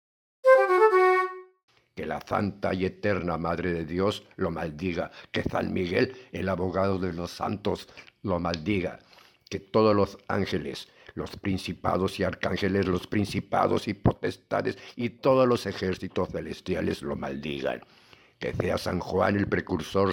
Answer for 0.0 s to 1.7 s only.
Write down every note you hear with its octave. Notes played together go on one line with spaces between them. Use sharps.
C5
G4
F#4
A4
F#4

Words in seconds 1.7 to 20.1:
que la Santa y Eterna Madre de Dios lo maldiga, que San Miguel, el abogado de los santos, lo maldiga, que todos los ángeles, los principados y arcángeles, los principados y potestades y todos los ejércitos celestiales lo maldigan. Que sea San Juan el precursor,